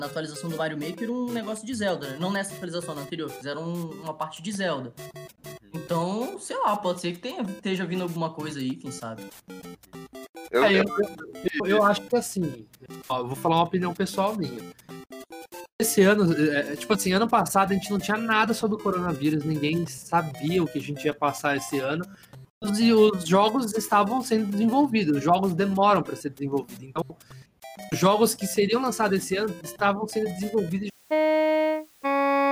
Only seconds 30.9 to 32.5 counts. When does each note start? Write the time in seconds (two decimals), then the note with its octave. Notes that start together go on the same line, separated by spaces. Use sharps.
31.11 D#4
32.04 C#4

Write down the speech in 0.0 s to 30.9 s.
na atualização do Mario Maker um negócio de Zelda, né? Não nessa atualização, na anterior, fizeram um, uma parte de Zelda. Então, sei lá, pode ser que tenha, esteja vindo alguma coisa aí, quem sabe. Eu, é, eu, eu, eu, acho que assim, ó, eu vou falar uma opinião pessoal minha esse ano, é, é, tipo assim, ano passado a gente não tinha nada sobre o coronavírus, ninguém sabia o que a gente ia passar esse ano. E os jogos estavam sendo desenvolvidos, os jogos demoram para ser desenvolvidos. Então, jogos que seriam lançados esse ano estavam sendo desenvolvidos